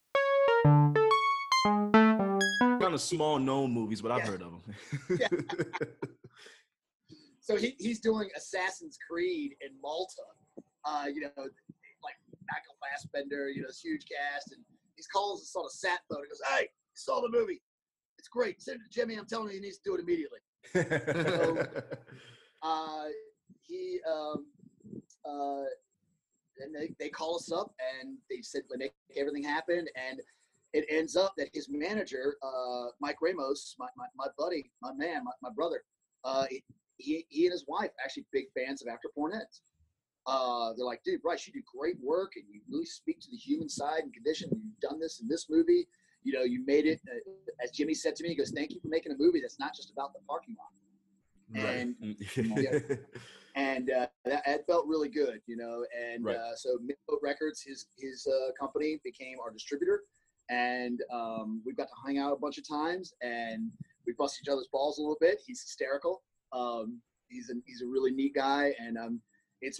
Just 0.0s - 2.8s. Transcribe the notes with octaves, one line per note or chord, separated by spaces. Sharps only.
C#5
A#4
D3
A4
C#6
C6
G#3
A3
G3
G#6
B3